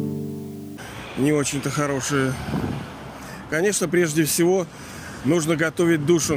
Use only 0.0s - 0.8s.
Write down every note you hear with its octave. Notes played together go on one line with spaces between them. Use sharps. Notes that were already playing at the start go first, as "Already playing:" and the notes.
Already playing: G2 D3 A3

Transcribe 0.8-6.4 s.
не очень-то хорошие. Конечно, прежде всего, нужно готовить душу.